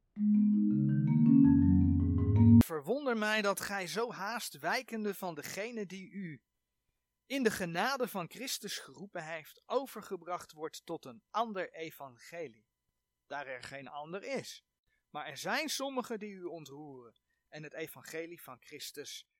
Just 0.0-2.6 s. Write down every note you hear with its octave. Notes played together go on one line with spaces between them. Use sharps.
G#3
B3
D#4
C#3
D#3
A#3
C#4
F2
F#3
B3
G#2
G#2
A#3